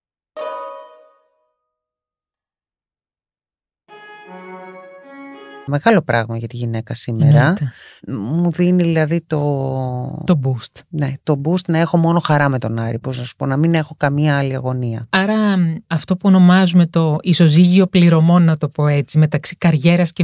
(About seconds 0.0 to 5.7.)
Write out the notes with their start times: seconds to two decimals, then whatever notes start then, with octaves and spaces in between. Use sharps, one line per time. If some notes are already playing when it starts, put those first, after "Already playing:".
0.37 B4 C#5 D#5
3.89 G#4
4.28 F#3
4.61 C#5
5.03 C#4
5.32 G#4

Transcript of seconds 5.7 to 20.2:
μεγάλο πράγμα για τη γυναίκα σήμερα, Εννοείται. μου δίνει δηλαδή το, Το boost. ναι, το boost να έχω μόνο χαρά με τον Άρη. Πώς να σου πω, να μην έχω καμία άλλη αγωνία. Άρα μ, αυτό που ονομάζουμε το ισοζύγιο πληρωμών, να το πω έτσι, μεταξύ καριέρας και